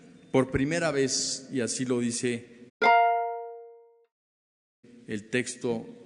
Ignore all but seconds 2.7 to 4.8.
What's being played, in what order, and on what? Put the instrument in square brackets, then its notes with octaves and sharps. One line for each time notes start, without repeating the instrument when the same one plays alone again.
[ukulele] A#4 F5 A#5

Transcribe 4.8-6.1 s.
el texto